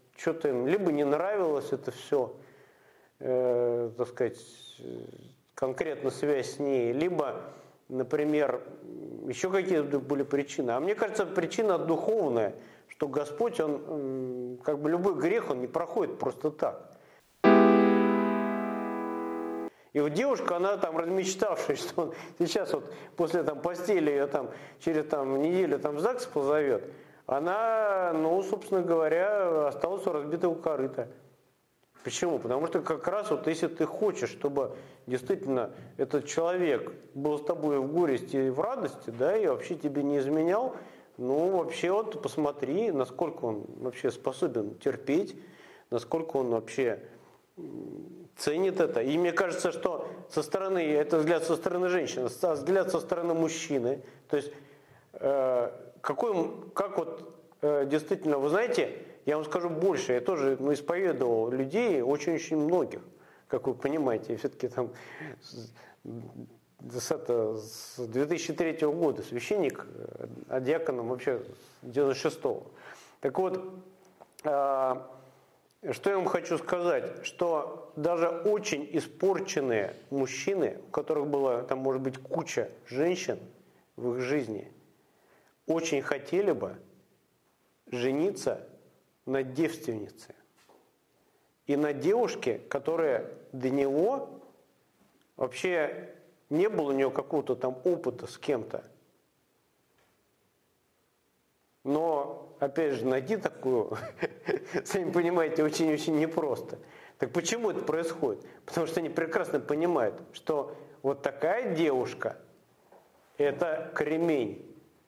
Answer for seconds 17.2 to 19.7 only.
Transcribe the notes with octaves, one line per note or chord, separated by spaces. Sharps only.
G#3 B3 E4 G4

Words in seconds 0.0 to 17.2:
что-то им либо не нравилось это все, э, так сказать, конкретно связь с ней, либо, например, еще какие-то были причины. А мне кажется, причина духовная– что Господь, Он, как бы любой грех, он не проходит просто так.